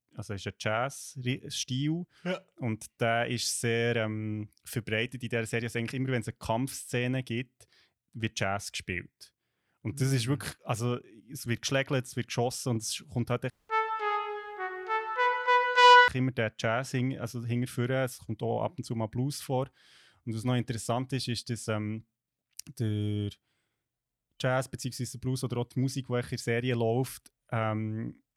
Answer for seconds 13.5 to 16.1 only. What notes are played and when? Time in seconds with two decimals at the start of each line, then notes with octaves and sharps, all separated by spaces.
13.71 A4
14.00 G#4
14.59 F#4
14.88 A4
15.18 B4
15.47 B4
15.77 B4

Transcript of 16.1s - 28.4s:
immer der Jazz hing, also hinterführen. Es kommt auch ab und zu mal Blues vor. Und was noch interessant ist, ist, dass ähm, der Jazz bzw. der Blues oder auch die Musik, die in der Serie läuft, ähm,